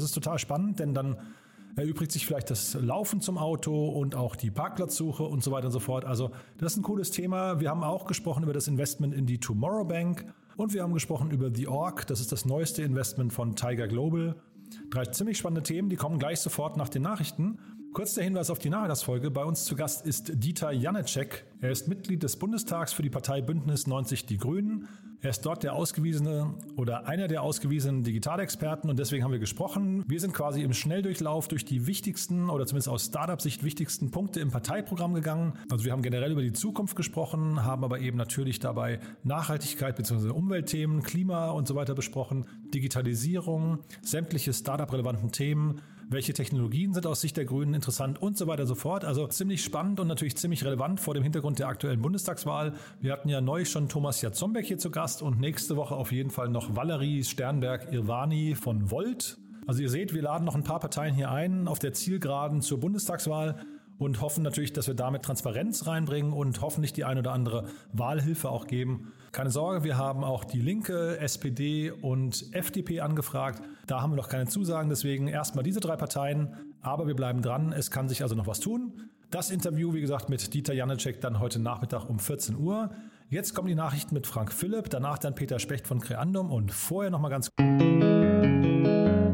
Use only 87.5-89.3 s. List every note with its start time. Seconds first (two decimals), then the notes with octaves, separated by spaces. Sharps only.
87.59 C#3
87.80 E3
88.01 G#3
88.22 F#2
88.43 C#3
88.64 E3
88.85 G#3
89.06 F#2